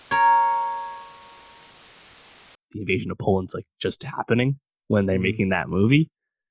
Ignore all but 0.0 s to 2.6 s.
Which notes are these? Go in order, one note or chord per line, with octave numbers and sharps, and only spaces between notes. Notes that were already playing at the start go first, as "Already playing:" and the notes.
A#4 C#5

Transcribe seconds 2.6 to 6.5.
the invasion of Poland's like just happening when they're mm-hmm. making that movie.